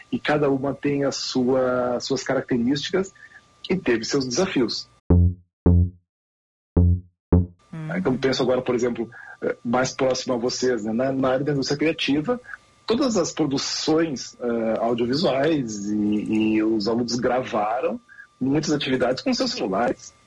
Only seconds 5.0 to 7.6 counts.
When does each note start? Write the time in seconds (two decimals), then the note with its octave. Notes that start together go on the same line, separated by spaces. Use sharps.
5.10 F2
5.66 F2
6.77 F2
7.33 F2